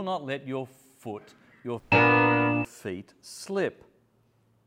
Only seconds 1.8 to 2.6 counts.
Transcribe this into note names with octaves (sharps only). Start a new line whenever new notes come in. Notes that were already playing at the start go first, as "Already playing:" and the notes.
A#2 B3 D4 A#4 B4 G#5 A#5 E7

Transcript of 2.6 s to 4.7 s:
feet slip.